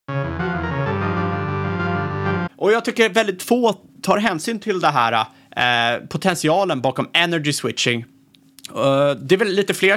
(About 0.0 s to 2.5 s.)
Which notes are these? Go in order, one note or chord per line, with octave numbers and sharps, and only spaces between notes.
C#3
E2
F3 F#4
E2
A#4
C#3
G2 A4
F3 D#4
G2 D4
D3
G2
F3
G2 F4
D3
G2
F3 G4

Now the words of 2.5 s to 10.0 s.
och jag tycker väldigt få tar hänsyn till det här eh, potentialen bakom energy switching. Uh, det är väl lite fler